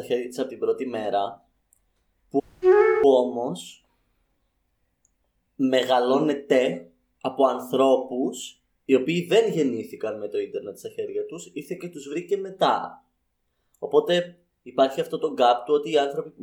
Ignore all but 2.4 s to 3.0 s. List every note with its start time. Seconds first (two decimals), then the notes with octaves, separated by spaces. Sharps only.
2.63 F#4
2.72 G#4
2.81 A4